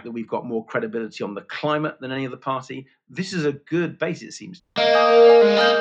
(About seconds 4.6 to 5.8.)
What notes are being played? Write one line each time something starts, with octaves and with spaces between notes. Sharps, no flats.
A#3 D#5
G#5 D#6 G6
A#4
D5 G#5
G#3 D#5
A#3 G#5 D#6 G6